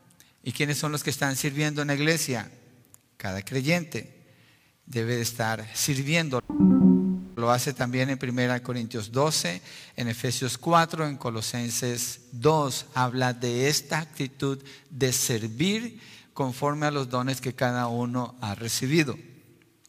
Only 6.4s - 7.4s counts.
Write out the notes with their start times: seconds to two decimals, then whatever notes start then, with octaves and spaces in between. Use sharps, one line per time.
6.50 D4
6.60 F#3
6.70 C4
6.81 F#3